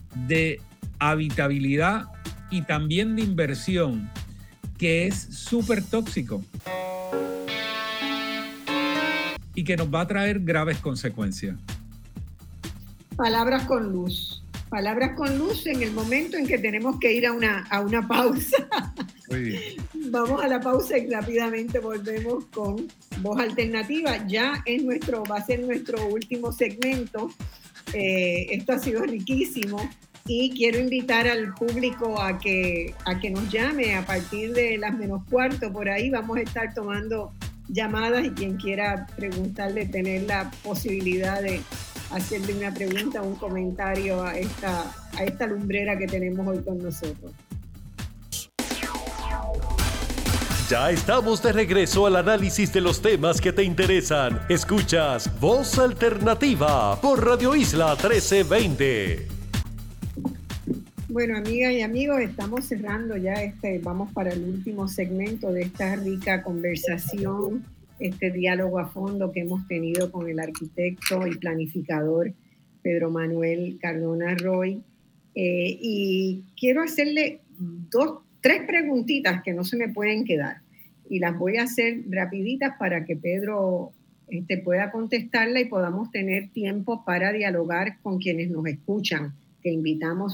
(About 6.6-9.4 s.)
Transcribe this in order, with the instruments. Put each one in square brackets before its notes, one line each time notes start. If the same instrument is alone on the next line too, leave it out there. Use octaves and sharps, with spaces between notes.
[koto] F#3
[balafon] C#4 G4 A#4
[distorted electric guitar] A3
[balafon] C#4
[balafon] D4 [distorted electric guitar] F4 C5 [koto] A4 C#5
[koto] D#4